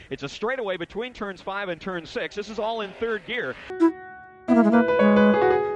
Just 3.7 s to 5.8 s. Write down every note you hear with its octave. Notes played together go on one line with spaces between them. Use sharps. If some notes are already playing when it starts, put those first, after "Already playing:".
Already playing: F#4
E4
B3 E4
A#3
G#3
A#3 B4
B4
G#3 C#5
B4
G#4
F#4
G#4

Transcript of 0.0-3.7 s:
It's a straightaway between turns five and turn six. This is all in third gear.